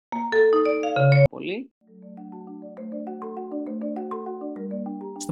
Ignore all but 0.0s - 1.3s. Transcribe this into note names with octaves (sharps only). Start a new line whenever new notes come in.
A#3
A4
D#4
D5
F5
C#3
C#5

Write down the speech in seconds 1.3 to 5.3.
πολύ. Στο